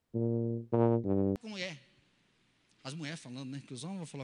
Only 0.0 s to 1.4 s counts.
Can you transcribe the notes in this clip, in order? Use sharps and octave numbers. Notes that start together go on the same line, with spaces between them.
A#2
A#2
G2